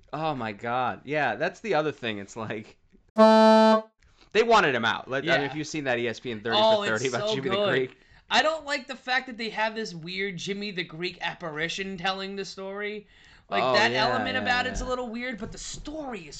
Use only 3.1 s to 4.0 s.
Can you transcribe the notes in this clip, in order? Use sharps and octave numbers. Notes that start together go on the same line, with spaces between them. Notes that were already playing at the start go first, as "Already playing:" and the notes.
A3